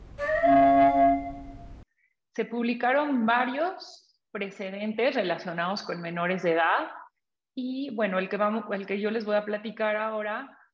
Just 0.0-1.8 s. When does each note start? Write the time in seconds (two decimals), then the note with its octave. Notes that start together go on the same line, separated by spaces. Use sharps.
0.18 D5
0.27 D#5
0.36 E5
0.43 C#4 F5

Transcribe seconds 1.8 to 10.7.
se publicaron varios precedentes relacionados con menores de edad y bueno, el que, vamos, el que yo les voy a platicar ahora